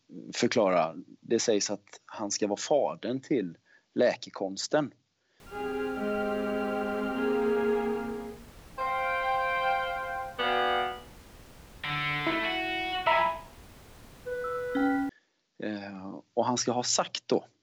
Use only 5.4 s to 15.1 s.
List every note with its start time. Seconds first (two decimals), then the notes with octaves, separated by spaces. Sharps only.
5.52 C4 G4 G#4 F6
5.95 G#3
7.15 A#3 G#4
8.79 C5 F5 G5
10.39 B3 F#4 D5 F5 G5 G#5
11.84 D3
12.27 A3 E4
12.45 F#4
13.07 F3 E5 G#5 A#5 B5
14.27 B4
14.44 E6
14.75 C#4 G5